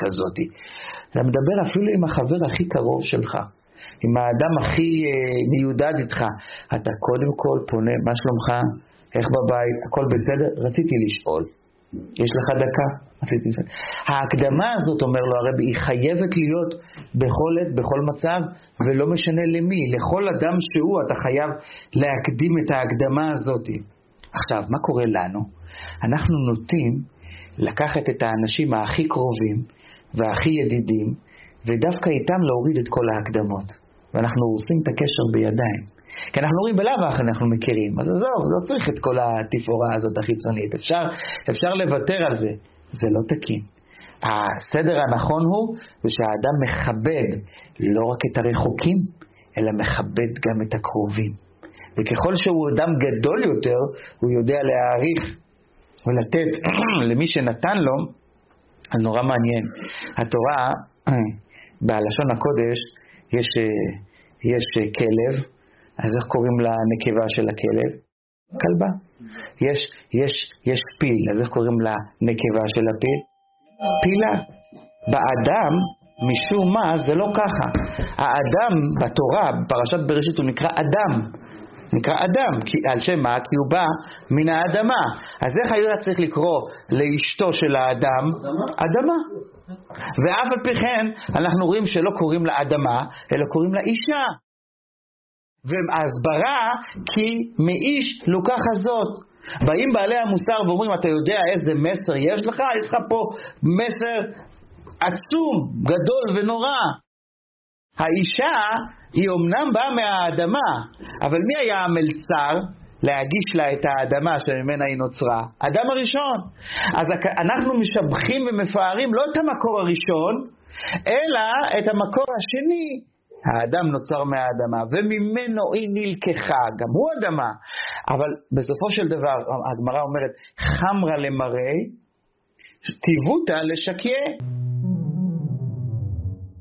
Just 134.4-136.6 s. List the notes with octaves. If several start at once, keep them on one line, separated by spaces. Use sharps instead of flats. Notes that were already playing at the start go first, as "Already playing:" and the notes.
Already playing: B2
F#3
E3
D3
F#3
E3
D3
B2
C3
A2
B2
A2
G2
E2
F#2